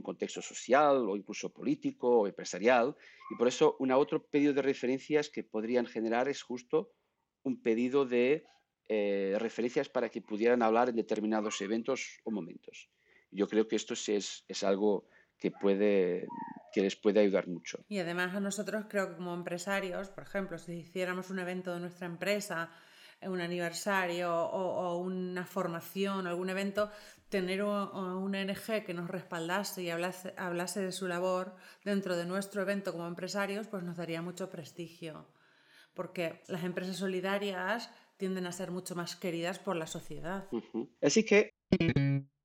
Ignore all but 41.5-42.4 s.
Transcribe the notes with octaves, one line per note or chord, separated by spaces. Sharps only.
F#3
E3
A#2
C#3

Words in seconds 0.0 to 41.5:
un contexto social o incluso político o empresarial. Y por eso un otro pedido de referencias que podrían generar es justo un pedido de referencias para que pudieran hablar en determinados eventos o momentos. Yo creo que esto es, es algo que, puede, que les puede ayudar mucho. Y además a nosotros creo que como empresarios, por ejemplo, si hiciéramos un evento de nuestra empresa, un aniversario o, una formación o algún evento, tener una ONG que nos respaldase y hablase, hablase de su labor dentro de nuestro evento como empresarios, pues nos daría mucho prestigio. Porque las empresas solidarias tienden a ser mucho más queridas por la sociedad. Así que